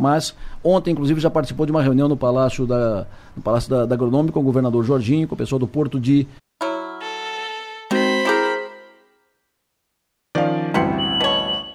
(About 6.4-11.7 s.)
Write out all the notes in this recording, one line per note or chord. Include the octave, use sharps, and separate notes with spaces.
F#3 E4 F6
A4
D#3 G#3 C4 F#4 C5 B5
E4 G4 G#4 A#4 A#5
D#3 F3 C#4 D5 F5
A1 D2 G2 C4 E4 G4 F#5 C6
F#7
B2 C#5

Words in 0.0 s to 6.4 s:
Mas ontem, inclusive, já participou de uma reunião no Palácio da, no Palácio da, da Agronômica com o governador Jorginho, com o pessoal do Porto de